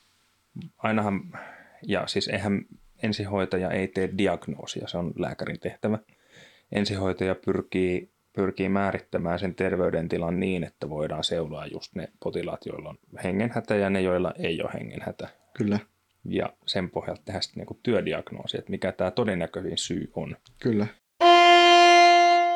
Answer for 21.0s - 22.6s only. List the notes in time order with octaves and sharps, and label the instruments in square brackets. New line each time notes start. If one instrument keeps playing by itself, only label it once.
[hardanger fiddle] F4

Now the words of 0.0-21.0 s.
ainahan, ja siis eihän ensihoitaja ei tee diagnoosia, se on lääkärin tehtävä. Ensihoitaja pyrkii pyrkii määrittämään sen terveydentilan niin, että voidaan seuraa just ne potilaat, joilla on hengenhätä ja ne, joilla ei ole hengenhätä. Kyllä. Ja sen pohjalta tehdä sitten niin työdiagnoosi, että mikä tämä todennäköisin syy on, Kyllä.